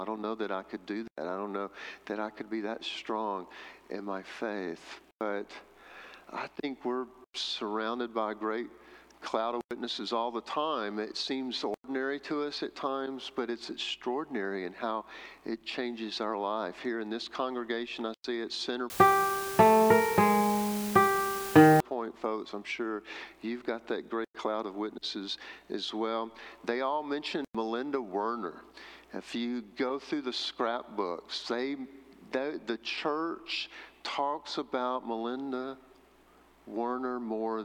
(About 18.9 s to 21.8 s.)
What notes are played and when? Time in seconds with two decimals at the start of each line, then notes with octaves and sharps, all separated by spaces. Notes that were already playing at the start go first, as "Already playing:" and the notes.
19.00 G4
19.59 A3
19.90 A#4
20.18 G#3
20.95 G4
21.55 D#3